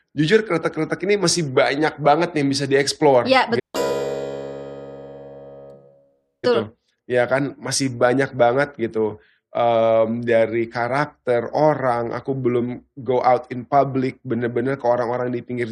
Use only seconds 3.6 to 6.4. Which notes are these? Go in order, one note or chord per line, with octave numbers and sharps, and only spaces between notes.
C#2 A#4 B4